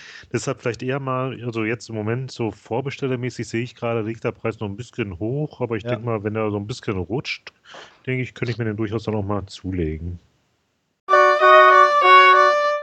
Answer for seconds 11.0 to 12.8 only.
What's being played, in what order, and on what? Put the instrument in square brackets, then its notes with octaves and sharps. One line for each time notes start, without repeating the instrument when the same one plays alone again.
[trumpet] F#4 [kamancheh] D5
[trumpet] F#4 [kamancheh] D#5
[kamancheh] D5
[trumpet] F#4 [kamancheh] C#5
[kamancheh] D5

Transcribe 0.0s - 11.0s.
Deshalb vielleicht eher mal, also jetzt im Moment so vorbestellermäßig sehe ich gerade, liegt der Preis noch ein bisschen hoch, aber ich ja. denke mal, wenn er so ein bisschen rutscht, denke ich, könnte ich mir den durchaus dann auch mal zulegen.